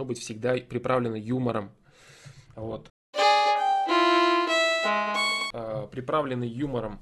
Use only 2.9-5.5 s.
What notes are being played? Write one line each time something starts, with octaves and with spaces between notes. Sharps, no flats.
G#4 D5
G5
E4 F4
E5
G#3
C#6